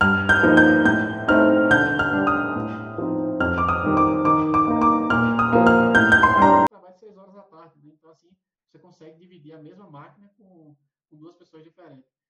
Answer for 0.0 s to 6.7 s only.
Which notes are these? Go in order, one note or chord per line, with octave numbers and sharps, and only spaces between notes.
G2 F6
G6
F3 A#3 D#4
G6
A2 G6
A3 C4 D#4 F6
D3 G6
F6
G3 D4
D#6
A2
F3 C4 D#4
F2 F6
D6
D#6
D#3 G3 C4 D#4
D6
D#3 D6
D6
A#3 D#4
D6
A#2 F6
D#6
F3 A#3
F6
A2 G6
G6
C6
G3 D4 A#5